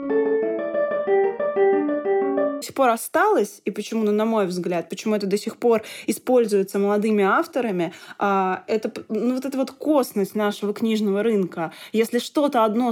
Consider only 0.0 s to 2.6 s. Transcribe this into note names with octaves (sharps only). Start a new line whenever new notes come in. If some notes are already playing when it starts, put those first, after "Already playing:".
Already playing: C#4
A4
A4
E4
D5
D5
D5
G4
A#4
D5
G4
D4
D5
G4
C#4
D5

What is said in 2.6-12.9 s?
сих пор осталось, и почему, ну, на мой взгляд, почему это до сих пор используется молодыми авторами, а, это ну, вот эта вот косность нашего книжного рынка. Если что-то одно